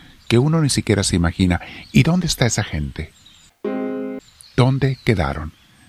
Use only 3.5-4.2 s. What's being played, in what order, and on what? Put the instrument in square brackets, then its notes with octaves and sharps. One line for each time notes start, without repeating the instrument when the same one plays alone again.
[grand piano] G#3 C4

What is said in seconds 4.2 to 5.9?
¿Dónde quedaron?